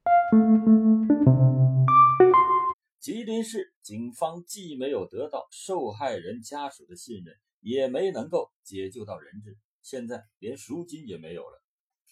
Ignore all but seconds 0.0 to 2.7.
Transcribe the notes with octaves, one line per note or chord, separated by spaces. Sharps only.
F5
A3
A3
D4
C3
D6
F#4
C6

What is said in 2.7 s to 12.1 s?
吉林市警方既没有得到受害人家属的信任，也没能够解救到人质，现在连赎金也没有了。